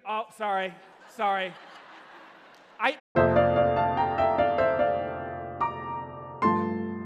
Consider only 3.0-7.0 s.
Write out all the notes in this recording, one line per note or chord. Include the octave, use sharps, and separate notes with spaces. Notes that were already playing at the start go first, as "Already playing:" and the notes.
F2 C3 F3 A#3 C5 E5
D5 F5
D5 F5
F5 A5
G5 A#5
E5 G5
D5 F5
C5 E5
D5 F5
A#5 D6
G2 F3 A3 A5 C6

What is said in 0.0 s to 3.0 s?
oh, sorry, sorry. I,